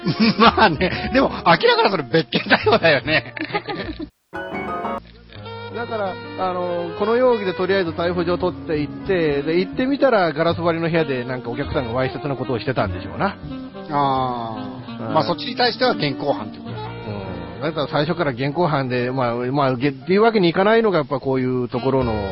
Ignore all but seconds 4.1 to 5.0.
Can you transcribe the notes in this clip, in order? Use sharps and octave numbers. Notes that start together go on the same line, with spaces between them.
F#3 E4 G#5 F#6
G1 D2 G3 F#5 C#7
F4 A4 C5 F#5 C6 D#6
C#2 A#3 G#4 C#5 A#5 E6